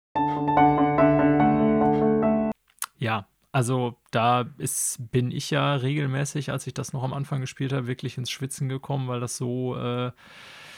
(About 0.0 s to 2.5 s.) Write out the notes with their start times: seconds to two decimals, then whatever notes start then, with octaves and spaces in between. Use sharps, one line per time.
0.15 D3 A5
0.36 D3
0.48 A5
0.57 D3 F#5
0.78 D3
0.98 D3 E5
1.19 D3
1.40 A3 F#5
1.60 A3
1.81 D3 F#5
2.01 A3
2.23 A3 E5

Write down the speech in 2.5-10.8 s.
ja, also da ist, bin ich ja regelmäßig, als ich das noch am Anfang gespielt habe, wirklich ins Schwitzen gekommen, weil das so, äh,